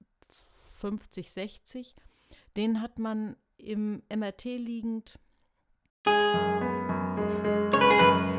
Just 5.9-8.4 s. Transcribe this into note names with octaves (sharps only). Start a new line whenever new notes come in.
G#3 G#4
F#2
B3
F#2
G#3
G#3
C#3 C#5
B4
G#4
F#2 B4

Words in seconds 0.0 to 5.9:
50, 60. Den hat man im MRT liegend